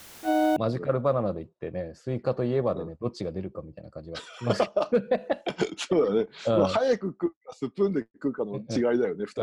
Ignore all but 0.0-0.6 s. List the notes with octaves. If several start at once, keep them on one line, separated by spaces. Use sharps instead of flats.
D#4 F#5